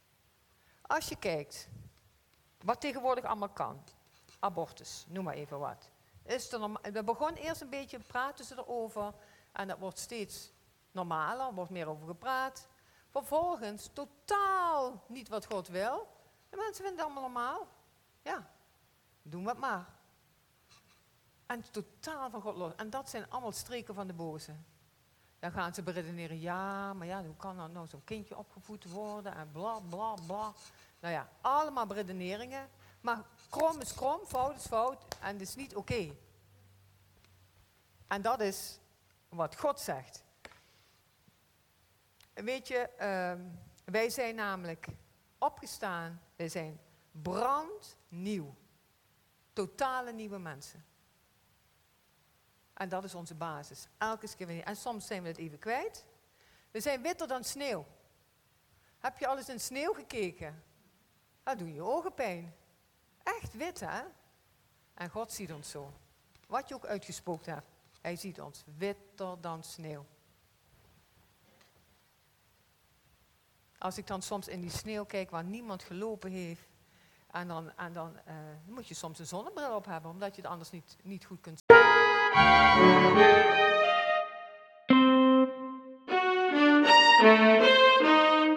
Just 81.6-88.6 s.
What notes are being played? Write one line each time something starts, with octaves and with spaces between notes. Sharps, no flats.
G#4 A#4 B5
D2 F5 G5 B5 C#6
A2 D3 F#3
G#4 A4 D#5 G5
D#5
F5
C4 C5
F#4
D4
A#5
A3
C5
D#4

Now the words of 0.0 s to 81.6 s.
Als je kijkt, wat tegenwoordig allemaal kan. Abortus, noem maar even wat. Is er we begonnen eerst een beetje praten ze erover. En dat wordt steeds normaler, er wordt meer over gepraat. Vervolgens totaal niet wat God wil. De mensen vinden het allemaal normaal. Ja, doen het maar. En totaal van God los. En dat zijn allemaal streken van de boze. Dan gaan ze beredeneren, ja, maar ja, hoe kan dan nou zo'n kindje opgevoed worden en bla bla bla. Nou ja, allemaal beredeneringen. Maar krom is krom, fout is fout en het is niet oké. En dat is wat God zegt. Weet je, ehm, wij zijn namelijk opgestaan, wij zijn brandnieuw. Totale nieuwe mensen. En dat is onze basis. Elke keer. En soms zijn we het even kwijt. We zijn witter dan sneeuw. Heb je al eens in sneeuw gekeken? Dat doet je ogen pijn. Echt wit, hè? En God ziet ons zo. Wat je ook uitgespookt hebt. Hij ziet ons witter dan sneeuw. Als ik dan soms in die sneeuw kijk waar niemand gelopen heeft. En dan, en dan uh, moet je soms een zonnebril op hebben, omdat je het anders niet, niet goed kunt